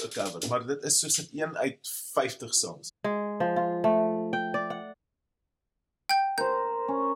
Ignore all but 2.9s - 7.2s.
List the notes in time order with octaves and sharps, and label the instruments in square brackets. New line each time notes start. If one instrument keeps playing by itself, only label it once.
[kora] G#3
F3
F4
A3
G5
D5
F#5
[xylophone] G5 G6
[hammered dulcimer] A#4 C5 [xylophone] G6
[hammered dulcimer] C#4